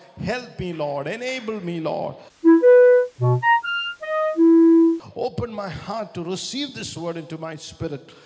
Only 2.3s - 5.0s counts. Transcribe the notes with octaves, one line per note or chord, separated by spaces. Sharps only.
E4
B4
B2
A#5
F6
D#5
E4